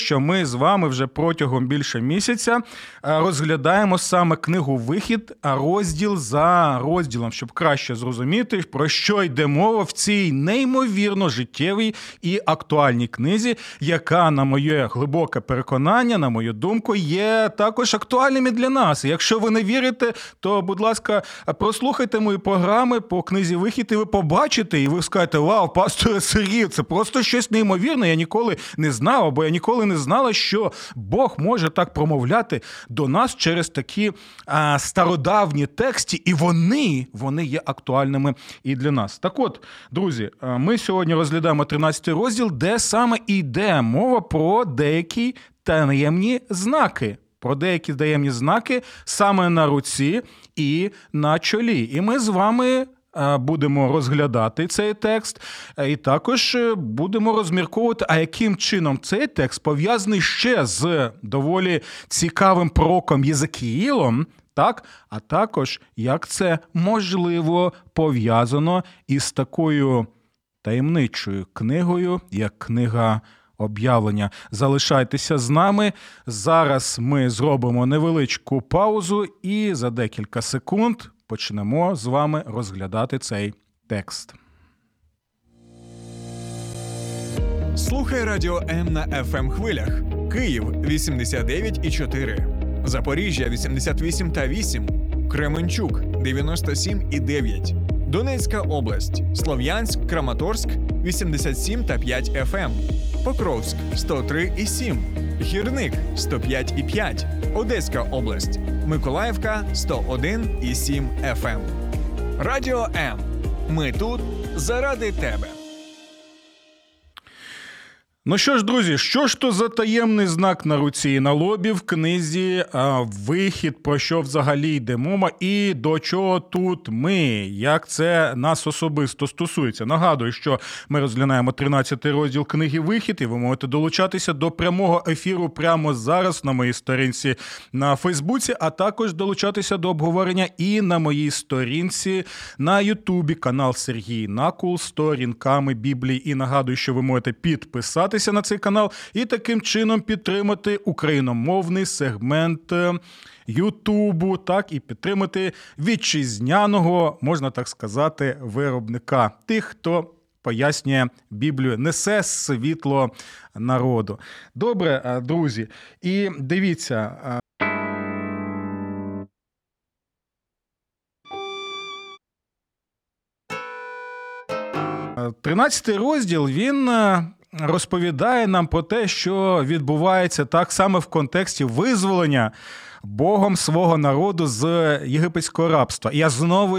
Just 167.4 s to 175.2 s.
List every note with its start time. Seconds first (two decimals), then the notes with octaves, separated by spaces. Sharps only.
167.61 G2 G#3 A3 E4
171.31 G4 G5 D6
173.50 A4 B4 C#5 G5
174.49 G#3 A3 D#4 C5 E6
174.73 G#1 D3 G3 F#4 G5 C6 C#6 E6